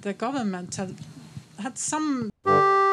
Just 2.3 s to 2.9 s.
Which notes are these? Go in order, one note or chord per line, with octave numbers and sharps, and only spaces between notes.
G2 D3 G4